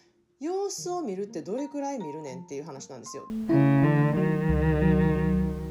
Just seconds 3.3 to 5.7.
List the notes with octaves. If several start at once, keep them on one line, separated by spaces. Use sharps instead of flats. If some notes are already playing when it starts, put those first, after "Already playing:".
Already playing: A3
C#3 E4
D3 E3
D#3 F#3
C#2
F#3
F#3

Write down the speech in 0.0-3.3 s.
様子を見るってどれくらい見るねんっていう話なんですよ。